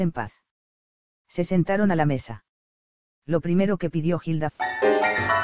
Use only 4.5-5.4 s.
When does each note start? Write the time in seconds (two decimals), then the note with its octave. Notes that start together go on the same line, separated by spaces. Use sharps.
4.60 F#5 A5 A6 A#6
4.82 G#3 D4 D#4 G4 G#4 C5
5.01 F#5 A5 F6 A#6 C7 D7
5.15 G1 A6 A#6
5.29 E5 B5 C#6 E6 F#6 A#6